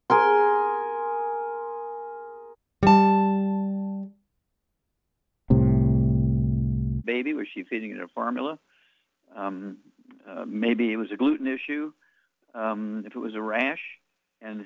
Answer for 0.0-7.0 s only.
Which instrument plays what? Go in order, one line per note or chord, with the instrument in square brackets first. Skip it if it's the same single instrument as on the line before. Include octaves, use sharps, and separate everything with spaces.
[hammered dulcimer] G#4 A#4 C6
[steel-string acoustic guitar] G3 A5
[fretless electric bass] C2 A2 C3